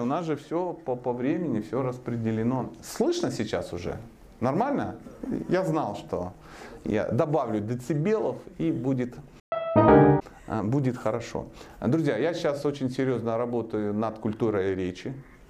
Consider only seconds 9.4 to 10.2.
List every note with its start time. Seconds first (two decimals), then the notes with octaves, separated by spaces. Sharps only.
9.52 E5
9.76 A2 D#4 B4 D#5 A#5
9.88 C#2 D3 G4 A#4 F#5 G#5